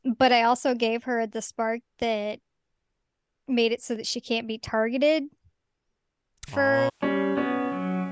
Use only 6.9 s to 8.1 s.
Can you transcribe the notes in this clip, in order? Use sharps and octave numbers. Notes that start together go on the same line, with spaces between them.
G3 C#4
B3 C#4
F#3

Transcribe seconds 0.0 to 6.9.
but I also gave her the spark that made it so that she can't be targeted for